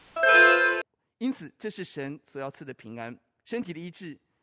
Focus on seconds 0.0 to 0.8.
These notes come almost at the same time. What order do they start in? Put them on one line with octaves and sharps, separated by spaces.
E5 C5 A4 B4 F4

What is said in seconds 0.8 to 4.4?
因此，这是神所要赐的平安、身体的医治、